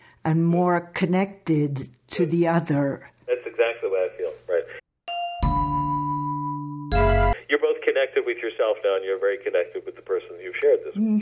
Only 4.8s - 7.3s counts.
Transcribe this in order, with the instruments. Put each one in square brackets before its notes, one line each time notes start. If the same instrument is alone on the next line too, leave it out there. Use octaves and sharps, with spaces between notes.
[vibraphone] F5
[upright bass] D3 [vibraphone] B5
[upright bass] F#1 [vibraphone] G#4 E5 [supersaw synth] F5 B5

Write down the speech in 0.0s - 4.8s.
and more connected to the other. That's exactly what I feel, right?